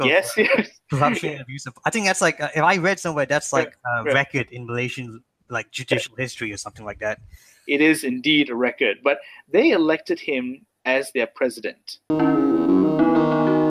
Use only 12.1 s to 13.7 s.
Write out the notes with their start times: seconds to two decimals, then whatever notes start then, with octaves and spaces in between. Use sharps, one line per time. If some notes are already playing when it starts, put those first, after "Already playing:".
Already playing: D#3
12.19 C#4 E4
12.35 C#3
12.51 E2
12.67 F#2
12.83 D#3
12.99 E3 B3 D#4
13.15 D#3 B3 D#4
13.31 B3 D#4
13.47 D#4 F#4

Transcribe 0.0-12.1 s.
Of, Yes, yes. corruption and abuse of. I think that's like uh, if I read somewhere that's like a record in Malaysian like judicial history or something like that. It is indeed a record, but they elected him as their president.